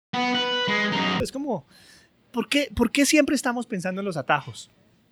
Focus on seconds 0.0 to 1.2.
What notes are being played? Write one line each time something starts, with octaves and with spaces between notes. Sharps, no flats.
B3
B4
G#3
F#2 D#4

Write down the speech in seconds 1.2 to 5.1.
Es como, ¿por qué, ¿por qué siempre estamos pensando en los atajos?